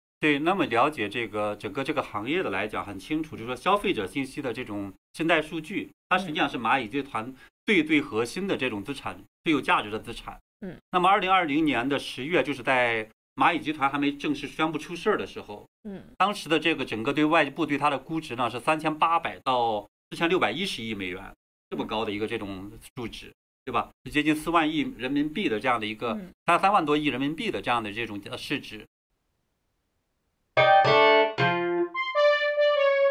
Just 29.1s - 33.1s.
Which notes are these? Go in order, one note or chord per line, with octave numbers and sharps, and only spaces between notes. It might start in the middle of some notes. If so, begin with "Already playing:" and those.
D#4 D5 G5
A3 D4
F3 F4
C6
D5
D5
C#5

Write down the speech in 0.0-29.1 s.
对，那么了解这个整个这个行业的来讲很清楚，就是说消费者信息的这种信贷数据，它实际上是蚂蚁集团最最核心的这种资产，最有价值的资产。嗯，那么二零二零年的十月，就是在蚂蚁集团还没正式宣布出事儿的时候，嗯，当时的这个整个对外部对它的估值呢是三千八百到四千六百一十亿美元，这么高的一个这种数值，对吧？是接近四万亿人民币的这样的一个，它三万多亿人民币的这样的这种市值。